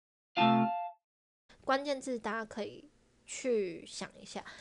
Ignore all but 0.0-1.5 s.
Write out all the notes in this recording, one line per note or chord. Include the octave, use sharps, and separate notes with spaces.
C3 A3 D4 F4 F5 A5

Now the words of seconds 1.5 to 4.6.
关键字大家可以。去想一下，